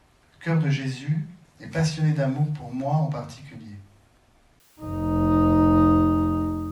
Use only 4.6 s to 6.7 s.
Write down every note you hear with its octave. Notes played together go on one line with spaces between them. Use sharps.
F1 D#4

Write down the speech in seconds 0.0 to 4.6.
cœur de Jésus est passionné d'amour pour moi en particulier.